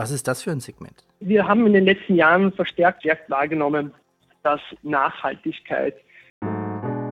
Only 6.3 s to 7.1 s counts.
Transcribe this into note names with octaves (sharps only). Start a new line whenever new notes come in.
G#2 F#3 A3
B2 G#3 D4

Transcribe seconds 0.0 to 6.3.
Was ist das für ein Segment? Wir haben in den letzten Jahren verstärkt wahrgenommen, dass Nachhaltigkeit